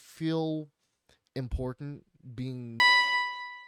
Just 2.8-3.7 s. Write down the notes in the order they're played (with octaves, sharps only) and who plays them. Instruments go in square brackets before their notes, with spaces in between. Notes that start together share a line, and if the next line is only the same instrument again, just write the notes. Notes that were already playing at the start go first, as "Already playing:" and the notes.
Already playing: [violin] B5